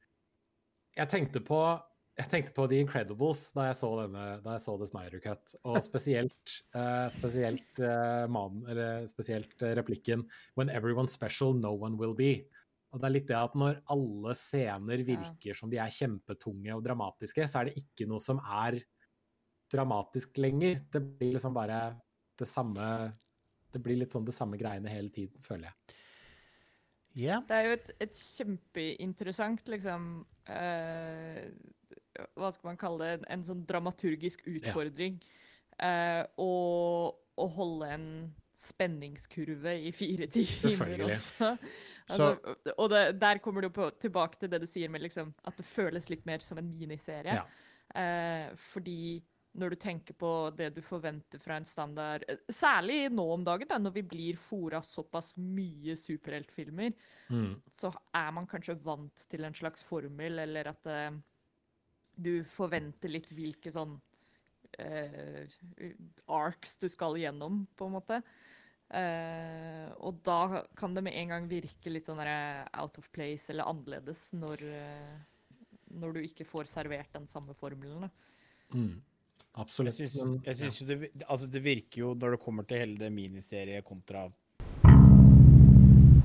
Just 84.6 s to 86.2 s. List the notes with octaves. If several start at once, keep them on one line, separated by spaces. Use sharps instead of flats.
D#1 C2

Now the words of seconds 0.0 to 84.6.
Jeg tenkte på jeg tenkte på The Incredibles da jeg så, denne, da jeg så The Snyder Cut, og spesielt, uh, spesielt, uh, man, spesielt eh, replikken When everyone's special, no one will be. Og det er litt det at når alle scener virker som de er kjempetunge og dramatiske, så er det ikke noe som er dramatisk lenger. Det blir liksom bare det samme Det blir litt sånn det samme greiene hele tiden, føler jeg. Ja. Det er jo et, et kjempeinteressant liksom uh, Hva skal man kalle det? En sånn dramaturgisk utfordring. Eh, å, å holde en spenningskurve i fire timer også. Altså, og det, der kommer du på, tilbake til det du sier med liksom, at det føles litt mer som en miniserie. Ja. Uh, fordi når du tenker på det du forventer fra en standard Særlig nå om dagen, da, når vi blir fora såpass mye superheltfilmer, Mm. så er man kanskje vant til en slags formel, eller at uh, du forventer litt hvilke sånn uh, arcs du skal gjennom, på en måte. Uh, og da kan det med en gang virke litt sånn out of place eller annerledes når, når du ikke får servert den samme formelen. Da. Mm. Absolutt. Jeg synes, jeg synes ja. det, altså det virker jo, når det kommer til hele det miniserie kontra